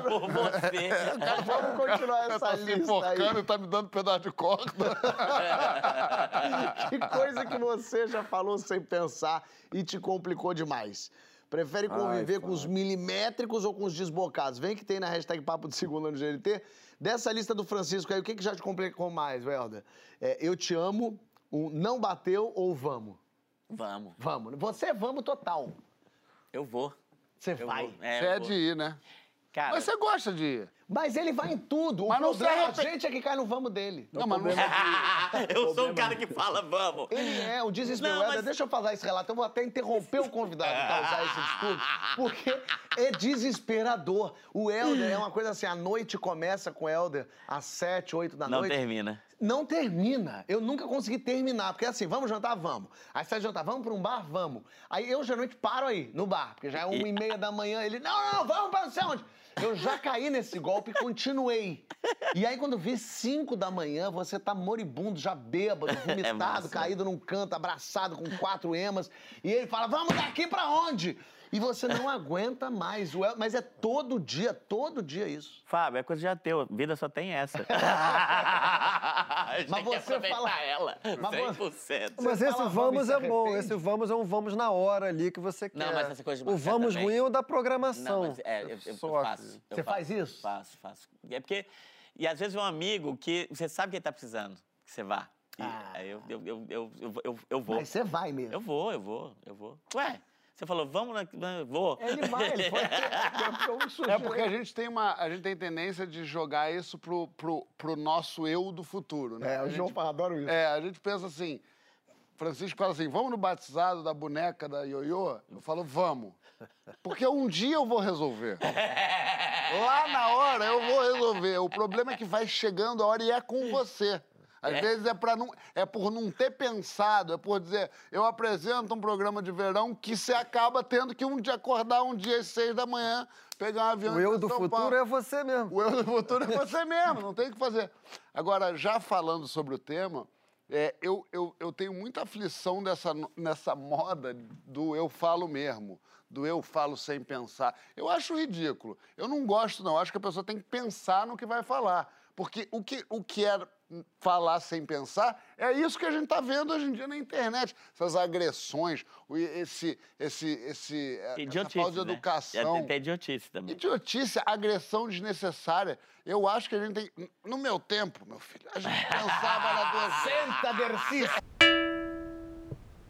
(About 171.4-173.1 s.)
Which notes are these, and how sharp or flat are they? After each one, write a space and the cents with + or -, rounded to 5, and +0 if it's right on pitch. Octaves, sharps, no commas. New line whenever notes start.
E4 +0 D5 -25